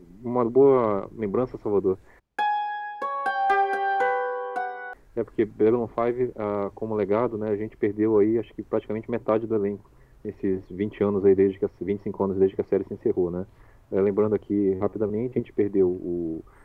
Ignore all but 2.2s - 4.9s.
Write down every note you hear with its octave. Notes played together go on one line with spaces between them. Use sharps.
G#5
C#5
G5
G4
G5
B4
F#5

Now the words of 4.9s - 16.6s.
É porque Babylon 5, ah, como legado, né, a gente perdeu aí, acho que praticamente metade do elenco nesses 20 anos aí, desde que a, 25 anos desde que a série se encerrou, né. É, lembrando aqui rapidamente, a gente perdeu o